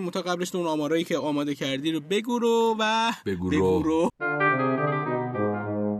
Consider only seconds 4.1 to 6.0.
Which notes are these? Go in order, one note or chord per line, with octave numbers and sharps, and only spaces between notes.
D3 F4
G4
C3
G#4
D3 G4
G#4
G4
B2 D#4
G#2 G4
F4
G#2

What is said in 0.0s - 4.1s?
متا قبلش اون آمارایی که آماده کردی رو بگو رو و بگو رو.